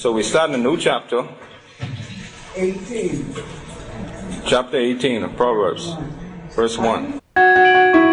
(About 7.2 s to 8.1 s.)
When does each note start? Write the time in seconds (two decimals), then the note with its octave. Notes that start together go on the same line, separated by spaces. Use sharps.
7.36 F#4 G#6
7.56 F#4
7.65 D7 F#7
7.74 F#4
7.93 E4 C#6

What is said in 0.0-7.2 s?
So we start in a new chapter. 18. Chapter 18 of Proverbs, verse 1.